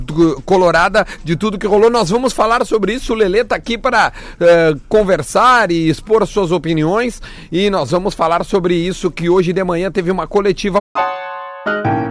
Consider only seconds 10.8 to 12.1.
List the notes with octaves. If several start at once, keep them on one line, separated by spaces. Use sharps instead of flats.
C#5 F#5 A5 C6 D#6
G#3 D#5 F6 F#6
B1 E3 A#3 C#4 G5